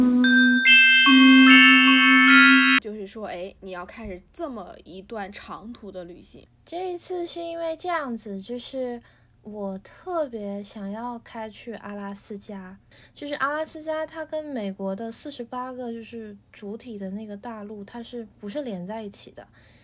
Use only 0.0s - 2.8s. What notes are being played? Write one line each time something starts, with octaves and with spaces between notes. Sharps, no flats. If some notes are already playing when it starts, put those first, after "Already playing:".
Already playing: B3
G6
C7 E7 G7
C4 C#4 C#6
E6 A6 C#7 F7
C#6
F6 G#6 B6 D#7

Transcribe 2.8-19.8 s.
就是说，哎，你要开始这么一段长途的旅行。这一次是因为这样子，就是我特别想要开去阿拉斯加，就是阿拉斯加它跟美国的四十八个就是主体的那个大陆，它是不是连在一起的？